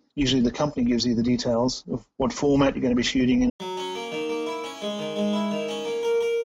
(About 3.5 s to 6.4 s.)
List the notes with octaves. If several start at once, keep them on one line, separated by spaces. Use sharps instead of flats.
F#3
C#4
A#3
D#3
A#3
E4
C#4
G#3
D#3
G#3
E4
D#3
C#4
A#3
A#4
A#4